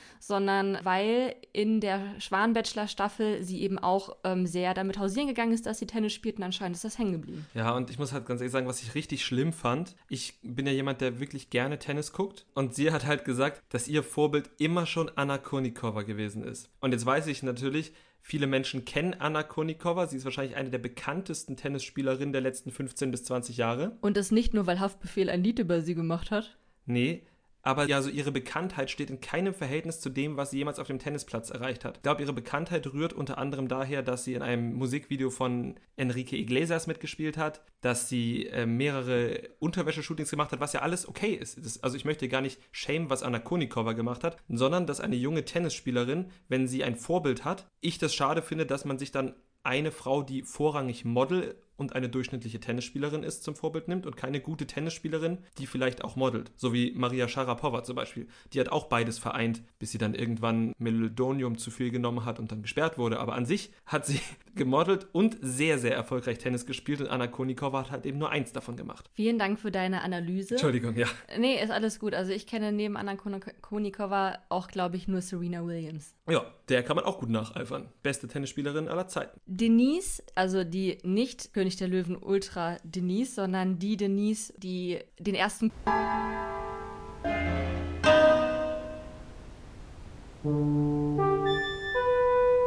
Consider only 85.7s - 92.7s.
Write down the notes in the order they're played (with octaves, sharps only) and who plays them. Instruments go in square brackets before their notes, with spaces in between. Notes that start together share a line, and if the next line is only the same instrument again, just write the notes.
[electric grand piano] A3 G4 G#5 A5 B5
[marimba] E2 [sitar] G3 G#3 F4
[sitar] B2 F3 G#3
[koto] B3 D#4 C5
[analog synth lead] D3
G4
A6
B4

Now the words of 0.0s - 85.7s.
sondern weil in der Schwan-Bachelor-Staffel sie eben auch ähm, sehr damit hausieren gegangen ist, dass sie Tennis spielt und anscheinend ist das hängen geblieben. Ja, und ich muss halt ganz ehrlich sagen, was ich richtig schlimm fand, ich bin ja jemand, der wirklich gerne Tennis guckt und sie hat halt gesagt, dass ihr Vorbild immer schon Anna Konikova gewesen ist. Und jetzt weiß ich natürlich, viele Menschen kennen Anna Konikova. Sie ist wahrscheinlich eine der bekanntesten Tennisspielerinnen der letzten 15 bis 20 Jahre. Und das nicht nur, weil Haftbefehl ein Lied über sie gemacht hat? Nee, aber ja, so ihre Bekanntheit steht in keinem Verhältnis zu dem, was sie jemals auf dem Tennisplatz erreicht hat. Ich glaube, ihre Bekanntheit rührt unter anderem daher, dass sie in einem Musikvideo von Enrique Iglesias mitgespielt hat, dass sie äh, mehrere Unterwäsche-Shootings gemacht hat, was ja alles okay ist. Das, also ich möchte gar nicht shame, was Anna Konikova gemacht hat, sondern dass eine junge Tennisspielerin, wenn sie ein Vorbild hat, ich das schade finde, dass man sich dann eine Frau, die vorrangig Model und eine durchschnittliche Tennisspielerin ist, zum Vorbild nimmt und keine gute Tennisspielerin, die vielleicht auch modelt. So wie Maria Sharapova zum Beispiel. Die hat auch beides vereint, bis sie dann irgendwann Meldonium zu viel genommen hat und dann gesperrt wurde. Aber an sich hat sie gemodelt und sehr, sehr erfolgreich Tennis gespielt und Anna Konikova hat halt eben nur eins davon gemacht. Vielen Dank für deine Analyse. Entschuldigung, ja. Nee, ist alles gut. Also ich kenne neben Anna Konikova auch, glaube ich, nur Serena Williams. Ja, der kann man auch gut nacheifern. Beste Tennisspielerin aller Zeiten. Denise, also die nicht König der Löwen Ultra Denise, sondern die Denise, die den ersten